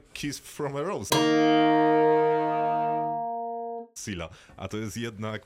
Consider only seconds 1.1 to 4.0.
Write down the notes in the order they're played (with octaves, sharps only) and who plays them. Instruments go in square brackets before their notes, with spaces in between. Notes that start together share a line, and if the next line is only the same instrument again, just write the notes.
[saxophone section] D#3 [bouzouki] A#3